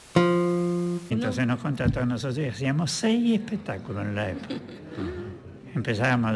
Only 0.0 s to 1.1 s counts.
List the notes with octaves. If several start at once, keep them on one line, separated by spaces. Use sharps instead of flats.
F3